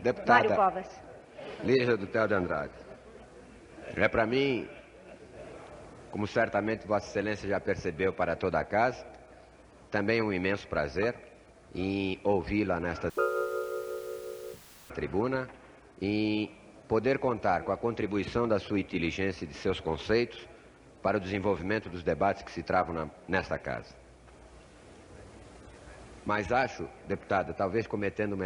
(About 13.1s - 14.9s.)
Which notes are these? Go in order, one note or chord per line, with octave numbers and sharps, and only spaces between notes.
F#4 A4 B4 C#5 D#6 F6